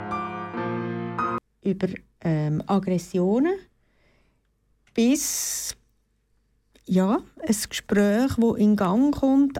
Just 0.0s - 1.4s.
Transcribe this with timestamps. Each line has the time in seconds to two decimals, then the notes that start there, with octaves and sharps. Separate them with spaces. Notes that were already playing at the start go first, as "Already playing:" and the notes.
Already playing: G#2 F3
0.11 D6
0.54 A#2 F3
1.18 A#2 F3 D#6